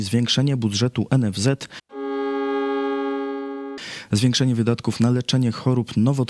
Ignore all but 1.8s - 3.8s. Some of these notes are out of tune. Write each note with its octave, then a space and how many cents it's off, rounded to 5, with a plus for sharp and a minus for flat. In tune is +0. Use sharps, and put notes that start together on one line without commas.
C#4 +0 G#4 -25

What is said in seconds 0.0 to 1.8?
zwiększenie budżetu NFZ,